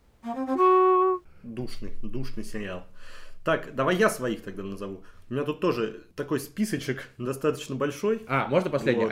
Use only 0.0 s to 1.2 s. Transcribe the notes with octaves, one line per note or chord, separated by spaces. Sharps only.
A#3
C4
C4
F#4